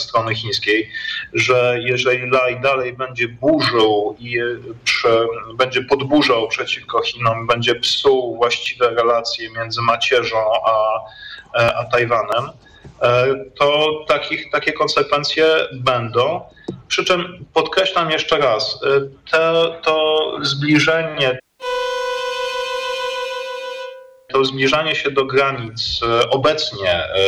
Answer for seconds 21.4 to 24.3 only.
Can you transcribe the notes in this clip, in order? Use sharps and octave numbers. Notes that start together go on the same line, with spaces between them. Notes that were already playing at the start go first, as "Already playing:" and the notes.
B4 C5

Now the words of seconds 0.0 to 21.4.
strony chińskiej, że jeżeli Lai dalej będzie burzył i przy, będzie podburzał przeciwko Chinom, będzie psuł właściwe relacje między macierzą a, a Tajwanem, to takich, takie konsekwencje będą. Przy czym podkreślam jeszcze raz, y, to, to zbliżenie,